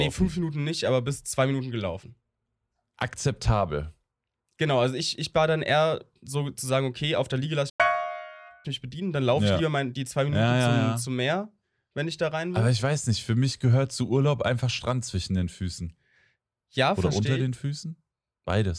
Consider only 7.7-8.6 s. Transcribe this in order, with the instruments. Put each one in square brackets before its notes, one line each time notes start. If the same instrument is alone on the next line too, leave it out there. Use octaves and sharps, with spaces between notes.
[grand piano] D#5 F5 C#6 F#6 G#6 C#7